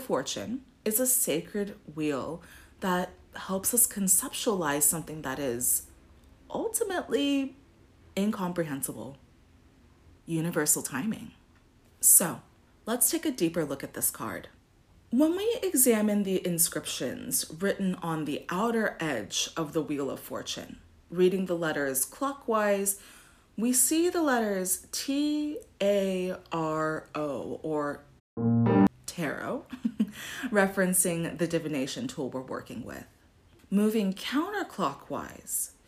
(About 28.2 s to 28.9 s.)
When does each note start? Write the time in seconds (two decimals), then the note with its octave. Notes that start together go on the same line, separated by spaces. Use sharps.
28.37 A#2
28.66 G3 A#3 D4